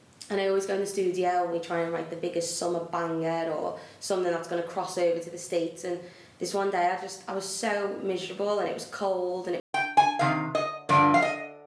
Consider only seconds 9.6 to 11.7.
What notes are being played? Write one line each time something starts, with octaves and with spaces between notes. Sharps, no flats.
G5
G#5
C3 D#3 F5
D#5
G2 D3 F3 D5
F5
D#5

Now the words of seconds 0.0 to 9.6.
and I always go in the studio and we try and write the biggest summer banger or something that's going to cross over to the States. And this one day I just, I was so miserable and it was cold and it